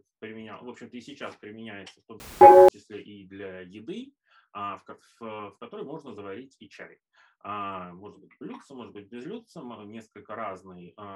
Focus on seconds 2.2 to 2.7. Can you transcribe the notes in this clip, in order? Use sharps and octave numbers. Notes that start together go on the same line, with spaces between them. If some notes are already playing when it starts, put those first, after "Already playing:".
F#4 C#5 G#5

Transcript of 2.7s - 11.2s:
числе и для еды, в, в, в которой можно заварить и чай. Может быть блюдце, может быть без блюдца, несколько разные